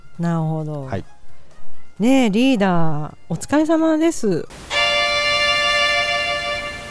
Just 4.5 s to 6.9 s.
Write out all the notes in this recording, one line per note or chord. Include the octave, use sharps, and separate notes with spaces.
D5 F5